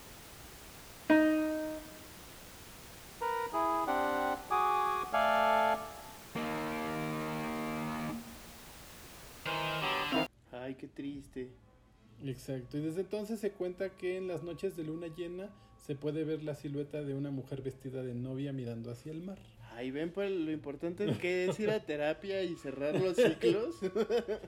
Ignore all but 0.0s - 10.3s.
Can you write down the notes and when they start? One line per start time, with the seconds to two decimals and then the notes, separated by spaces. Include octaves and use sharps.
1.10 D#4
3.21 A#4 B4 A#5
3.53 E4 G#4
3.87 C4 D4 G4 F#5
4.51 F#4 G#4 G#5 D6 D#6
5.13 A3 A4 D5 F5 G#5
6.36 A#3 D#4
9.46 D#3 E3 C5
9.82 D3 F#3 B3 G4
10.12 F2 D#3 E3 C4 F5